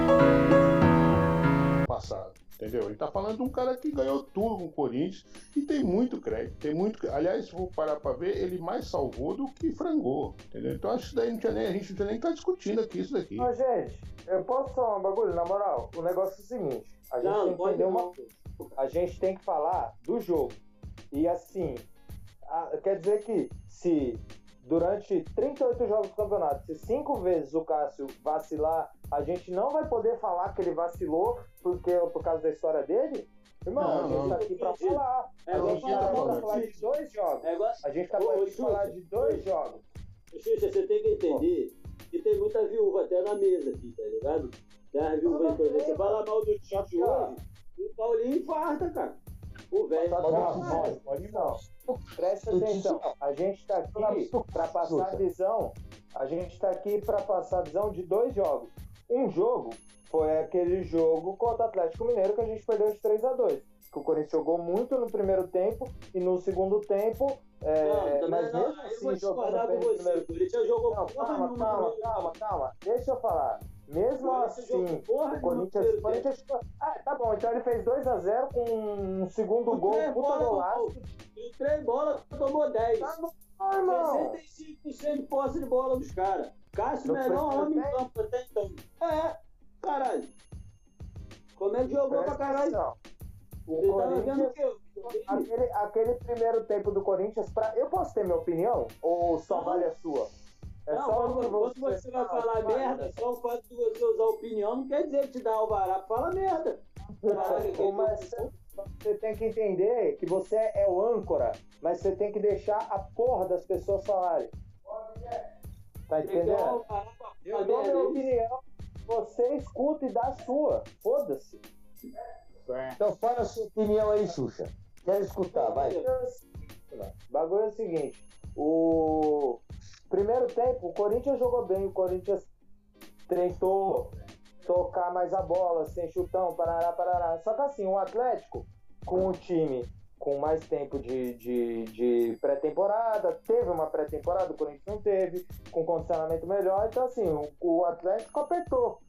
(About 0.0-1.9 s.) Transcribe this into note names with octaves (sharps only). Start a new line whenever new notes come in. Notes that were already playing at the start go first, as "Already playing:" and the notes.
Already playing: E2 E4
C#5
C#3 B4
E3 C#5
E2
E2
C#3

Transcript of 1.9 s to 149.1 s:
passado, entendeu? A gente tá falando de um cara que ganhou tudo com o Corinthians e tem muito crédito, tem muito. Aliás, se for parar pra ver, ele mais salvou do que frangou, entendeu? Então acho que isso daí não tinha nem, a gente não tinha nem que estar discutindo aqui isso daqui. Ô, gente, eu posso falar um bagulho? Na moral, o negócio é o seguinte: a gente Não, tem que entender uma coisa. A gente tem que falar do jogo. E assim, a- quer dizer que se durante 38 jogos do campeonato, se cinco vezes o Cássio vacilar, a gente não vai poder falar que ele vacilou porque, por causa da história dele? Irmão, Não, a gente não. tá aqui pra falar. É, a gente tá aqui pra vamos falar de dois jogos. É A gente tá Ô, aqui pra falar de dois jogos. Xuxa, você tem que entender que tem muita viúva até na mesa aqui, tá ligado? Tem as viúvas aí, por exemplo, você fala mal do time de hoje, o Paulinho infarta, cara. Velho. Não, pode não. Presta atenção. A gente tá aqui para passar a visão. A gente tá aqui para passar a visão de dois jogos. Um jogo foi aquele jogo contra o Atlético Mineiro que a gente perdeu de 3 a 2 Que o Corinthians jogou muito no primeiro tempo e no segundo tempo. é, Não, mas não, mesmo eu assim, vou jogando discordar com você. O Corinthians jogou não, calma, calma, calma, calma. Deixa eu falar. Mesmo assim, porra o no Corinthians. Corinthians ah, tá bom. Então ele fez 2x0 com um segundo Com gol, puta no golaço. gol. Em três bolas, tomou 10. Tá bom, irmão. 65% de posse de bola dos caras. Cássio, No melhor homem em campo até então. É, caralho. Como é que jogou pra caralho? atenção. O Você o Corinthians, quê? aquele, aquele primeiro tempo do Corinthians, pra, eu posso ter minha opinião? Ou só Não. vale a sua? É não, só quando, o que quando você vai falar merda, só o fato de você usar opinião não quer dizer que te dá alvará pra falar merda. Ô, Marcelo, você tem que entender que você é o âncora, mas você tem que deixar a porra das pessoas falarem. Tá entendendo? Eu dou minha opinião, você escuta e dá a sua. Foda-se. Então fala a sua opinião aí, Xuxa. Quero escutar, vai. O bagulho é o seguinte: o primeiro tempo, o Corinthians jogou bem, o Corinthians tentou tocar mais a bola, sem chutão, parará, parará. Só que assim, o Atlético, com o time com mais tempo de, de, de pré-temporada, teve uma pré-temporada, o Corinthians não teve, com condicionamento melhor, então assim, o, o Atlético apertou.